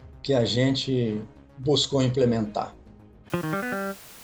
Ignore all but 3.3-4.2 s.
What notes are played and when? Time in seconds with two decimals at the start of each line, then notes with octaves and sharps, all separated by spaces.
3.34 F3
3.43 D#3
3.53 G3
3.62 B3
3.72 G3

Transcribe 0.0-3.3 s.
que a gente buscou implementar.